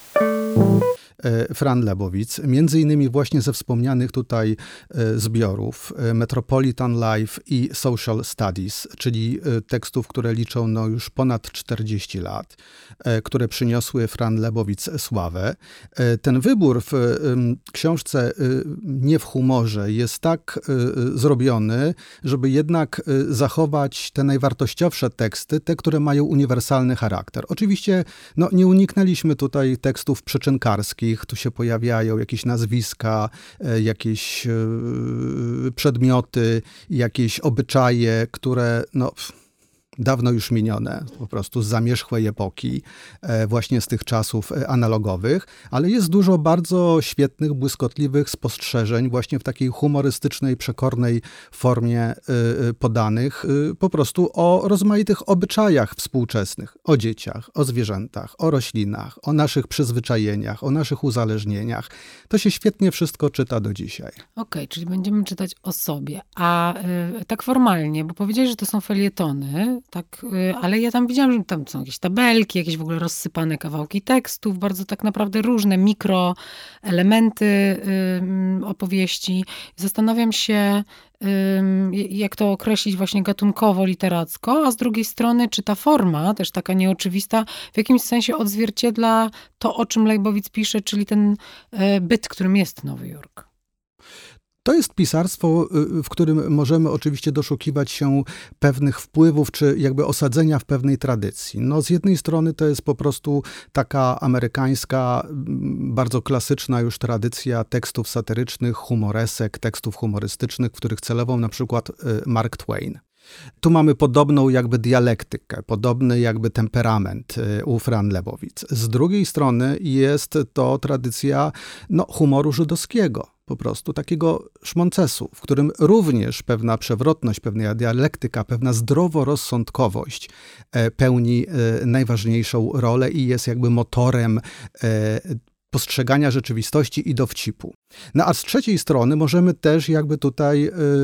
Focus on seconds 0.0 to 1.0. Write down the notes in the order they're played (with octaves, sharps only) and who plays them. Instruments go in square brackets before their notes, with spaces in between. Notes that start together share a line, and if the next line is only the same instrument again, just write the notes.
[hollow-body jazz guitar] A3 D5
[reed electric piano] A2 E3 G3
B4